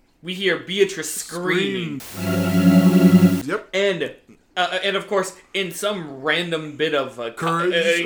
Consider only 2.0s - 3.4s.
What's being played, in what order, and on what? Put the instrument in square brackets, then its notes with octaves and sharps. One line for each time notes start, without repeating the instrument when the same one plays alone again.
[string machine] G2 F3 F#3 C#4 E5 F6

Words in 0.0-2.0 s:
we hear Beatrice scream.